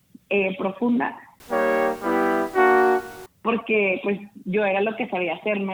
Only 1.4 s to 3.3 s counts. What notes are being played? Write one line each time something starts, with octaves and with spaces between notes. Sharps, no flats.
G3 A#3 D#4 G4 C#5
G3 B3 E4 G4
A#3 D4 F#4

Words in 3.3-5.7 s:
porque pues yo era lo que sabía hacer, ¿no?